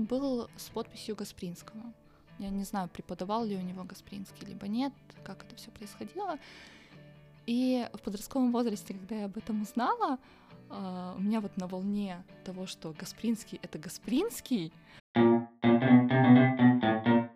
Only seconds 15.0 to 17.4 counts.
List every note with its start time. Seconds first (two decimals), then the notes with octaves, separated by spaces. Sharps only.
15.16 A#2
15.64 A#2
15.82 C3
15.88 B2
16.11 C3
16.24 B2
16.36 C3
16.59 B2
16.83 A2
17.06 A#2